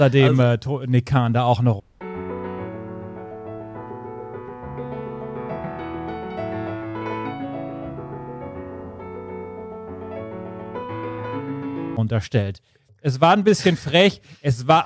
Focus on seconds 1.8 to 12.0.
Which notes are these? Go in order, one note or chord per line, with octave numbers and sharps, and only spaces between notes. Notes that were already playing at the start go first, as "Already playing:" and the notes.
F#3 A4
F#2
B3 B4
F#3
A2 C#5
A3
F#3
A2
A3 F#5
A3
A2 E5
A3
B2 B4
B2
B2 A4
B3
B2 B4
B2
C#2 B4
B3
A3
B2
A3
B2
E2 E5
E2
E3 F#5
E3
A3 F#5
F#3
F#5
A2 E5
A2
A2 E5
A2
A3 B4
A4
B4
A3
C#3 F#5
C#3 C#5
E3 E5
E3
C#2 E5
B2
B2
B3
F#2 C#5
F#2 F#4
A3
F#2
F#3 A4
B3
F#3 A4
F#3
A3
A3
F#2
A3
E5
A2 C#5
F#3
A3
A3
B3 B4
A2
B3
A2
B4
C#3 A4
C#3
C#3
E3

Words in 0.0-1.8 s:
er dem also, äh, Nick Khan da auch noch